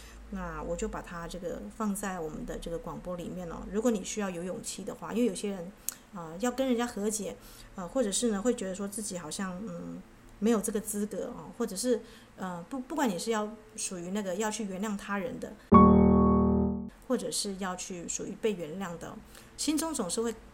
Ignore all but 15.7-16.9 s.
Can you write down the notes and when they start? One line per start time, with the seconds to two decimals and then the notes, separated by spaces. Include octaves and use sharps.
15.72 D#1 C#6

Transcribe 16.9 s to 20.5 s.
或者是要去属于被原谅的，心中总是会。